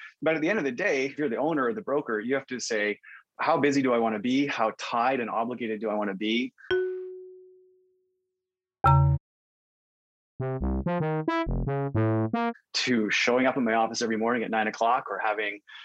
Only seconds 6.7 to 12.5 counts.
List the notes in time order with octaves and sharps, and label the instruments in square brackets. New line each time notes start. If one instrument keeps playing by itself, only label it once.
[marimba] F#4
E2 C#3 A#5
[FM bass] C3
C2
F3
D#3
E4
F1
C#3
A2
A#3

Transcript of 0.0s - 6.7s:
But at the end of the day, if you're the owner or the broker, you have to say, how busy do I want to be? How tied and obligated do I want to be